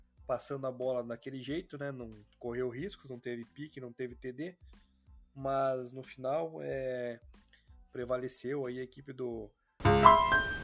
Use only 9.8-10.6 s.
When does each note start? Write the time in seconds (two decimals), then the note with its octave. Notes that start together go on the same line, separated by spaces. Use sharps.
9.85 C#2
10.03 E5 B5 C6
10.32 G6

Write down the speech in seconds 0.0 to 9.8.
passando a bola daquele jeito, né? Não correu riscos, não teve pique, não teve TD, mas no final é, prevaleceu aí a equipe do,